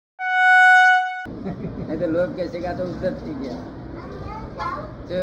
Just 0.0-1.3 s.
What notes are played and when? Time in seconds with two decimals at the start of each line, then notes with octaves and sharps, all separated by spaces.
0.21 F#5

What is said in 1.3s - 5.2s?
નહીં તો લોક કહે છે કે આ તો ઉદ્ધત થઈ ગયા.